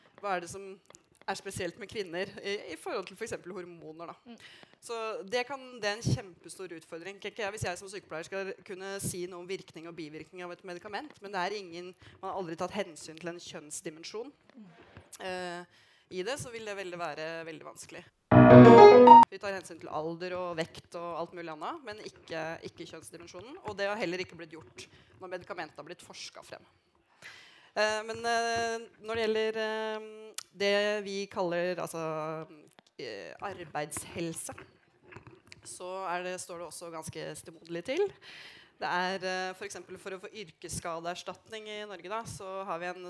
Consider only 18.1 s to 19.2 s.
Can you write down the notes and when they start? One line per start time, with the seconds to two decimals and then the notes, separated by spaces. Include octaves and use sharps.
18.31 B1
18.50 B2
18.65 A#3
18.78 G#4
18.91 B3
19.07 A#5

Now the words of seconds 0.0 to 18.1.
hva er det som er spesielt med kvinner i, i forhold til f.eks. For hormoner. Da. Mm. Så det, kan, det, er en kjempestor utfordring. Ikke jeg, hvis jeg som sykepleier skal kunne si noe om virkning og bivirkning av et medikament, men det er ingen, man har aldri tatt hensyn til en kjønnsdimensjon. Mm. Uh, i det, så vil det veldig være veldig vanskelig.